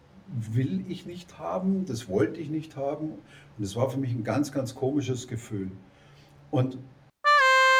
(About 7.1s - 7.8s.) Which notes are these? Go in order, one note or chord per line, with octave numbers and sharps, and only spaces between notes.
D5
C5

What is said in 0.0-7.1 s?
will ich nicht haben, das wollte ich nicht haben und es war für mich ein ganz, ganz komisches Gefühl. Und